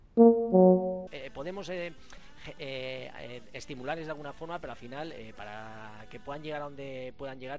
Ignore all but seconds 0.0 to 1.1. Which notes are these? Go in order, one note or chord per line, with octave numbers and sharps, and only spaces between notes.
A#3
F#3